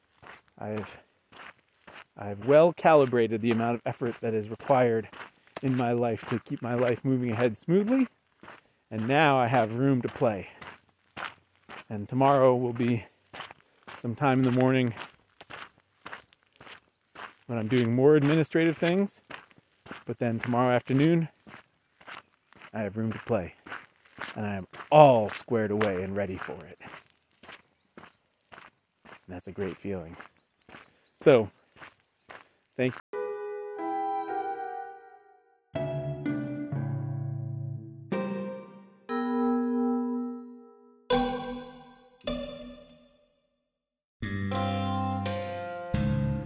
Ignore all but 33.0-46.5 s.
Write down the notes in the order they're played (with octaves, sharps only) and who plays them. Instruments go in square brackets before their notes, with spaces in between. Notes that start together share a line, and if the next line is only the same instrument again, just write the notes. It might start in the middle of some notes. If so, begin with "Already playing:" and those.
[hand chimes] G#4 [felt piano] B4
[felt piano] E4 [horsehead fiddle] G5
[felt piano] G4 A#4 F#5
[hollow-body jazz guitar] D2 C#3 E5
C3 A3 D4
A2 C#3
G3 G4 A#4 C5
[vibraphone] B3 G#4 A#4 G5 B5 E6
[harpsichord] B4 G5 C#6
D5
[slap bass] G2
[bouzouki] C4 F4
F3
[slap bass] C#2 A2 D#3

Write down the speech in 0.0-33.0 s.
I've I've well calibrated the amount of effort that is required in my life to keep my life moving ahead smoothly. And now I have room to play. And tomorrow will be sometime in the morning when I'm doing more administrative things. But then tomorrow afternoon, I have room to play. And I am all squared away and ready for it. And that's a great feeling. So, thank